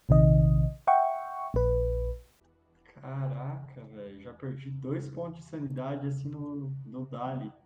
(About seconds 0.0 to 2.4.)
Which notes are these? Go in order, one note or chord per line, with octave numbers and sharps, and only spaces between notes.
A#1 C3 D#3 D#5
E5 F#5 G5 C#6
A#1 B4